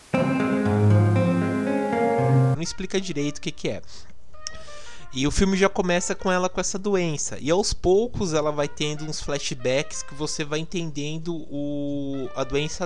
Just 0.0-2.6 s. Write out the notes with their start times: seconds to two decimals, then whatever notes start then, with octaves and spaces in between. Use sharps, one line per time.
0.14 C4
0.40 G#3
0.65 G#2
0.90 F3
1.16 C4
1.42 G#3
1.67 C#4
1.93 A#3
2.18 C3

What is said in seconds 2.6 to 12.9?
não explica direito o que, que é. E o filme já começa com ela com essa doença. E aos poucos ela vai tendo uns flashbacks que você vai entendendo o, a doença